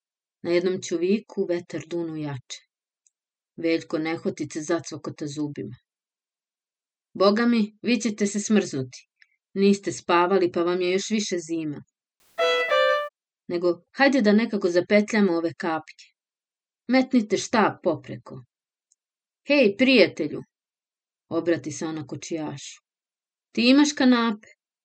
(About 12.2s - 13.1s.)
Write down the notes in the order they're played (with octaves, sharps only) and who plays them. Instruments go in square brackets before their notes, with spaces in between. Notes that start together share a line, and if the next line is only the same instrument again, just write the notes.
[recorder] B4 [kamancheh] E5
[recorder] C5 [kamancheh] D5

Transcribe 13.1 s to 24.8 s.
Nego, hajde da nekako zapetljamo ove kapke. Metnite štab popreko. Hej, prijatelju, obrati se ona kočijašu. Ti imaš kanape.